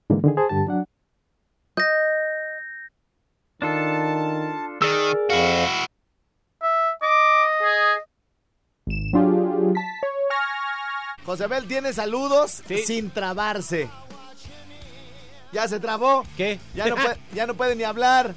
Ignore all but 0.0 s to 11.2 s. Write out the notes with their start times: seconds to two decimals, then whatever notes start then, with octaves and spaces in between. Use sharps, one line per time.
0.10 G#2 D3 E3 G#3 A#3
0.24 D3 D#3 G#4
0.37 G#4 C5 A5
0.49 G2 D3 G4 A5
0.67 F#3 D4 F#5
1.77 D#5 G6 A#6
3.62 D#3 D4 F4 A4 A5
4.82 D#3 G#4 A#4 D5 E6
5.30 F2 E4 F#4 F5
6.62 E5
7.02 D#5 D6
7.63 G#4
8.87 G#1 E7
9.13 F#3 D4 F4 G4 G#4
9.75 A5 B6
10.03 C#5
10.30 G#5 C#6 F6 G#6 A#6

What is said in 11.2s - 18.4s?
Josebel tiene saludos Sí. sin trabarse. Ya se trabó. ¿Qué? Ya no, puede, ya no puede ni hablar.